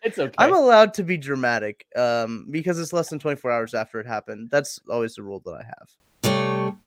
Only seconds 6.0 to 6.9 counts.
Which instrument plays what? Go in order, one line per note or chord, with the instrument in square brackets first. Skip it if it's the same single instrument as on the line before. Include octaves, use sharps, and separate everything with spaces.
[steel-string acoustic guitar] C3 G3 A3 C#5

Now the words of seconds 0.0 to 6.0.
It's okay. I'm allowed to be dramatic. Um, because it's less than 24 hours after it happened. That's always the rule that I have.